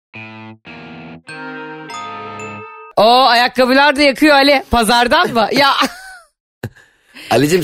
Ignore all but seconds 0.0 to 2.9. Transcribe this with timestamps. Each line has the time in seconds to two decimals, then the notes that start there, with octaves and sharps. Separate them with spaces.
0.15 A2
0.67 E2 A#3
1.29 D#3 C4 A#4 G6
1.90 G#2 A4 F5 A#5 D#6
2.40 E7